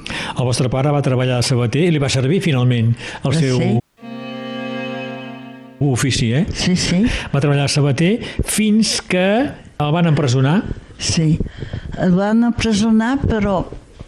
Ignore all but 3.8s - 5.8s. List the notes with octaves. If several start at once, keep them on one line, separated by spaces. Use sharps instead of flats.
C3 A#3